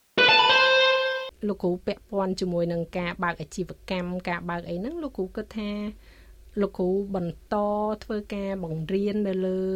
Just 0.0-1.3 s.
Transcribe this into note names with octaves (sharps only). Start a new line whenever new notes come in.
B4
A5
B5
C5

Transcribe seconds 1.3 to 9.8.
លោកគ្រូពាក់ព័ន្ធជាមួយនឹងការបើកអាជីវកម្មការបើកអីហ្នឹងលោកគ្រូគិតថាលោកគ្រូបន្តធ្វើការបង្រៀននៅលើ